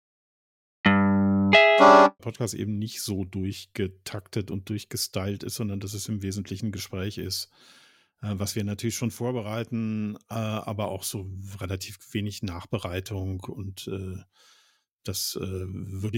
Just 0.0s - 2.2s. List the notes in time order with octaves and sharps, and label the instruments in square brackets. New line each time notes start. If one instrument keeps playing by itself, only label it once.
[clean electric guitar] G2
G#4 E5
[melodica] G3 C#4 D4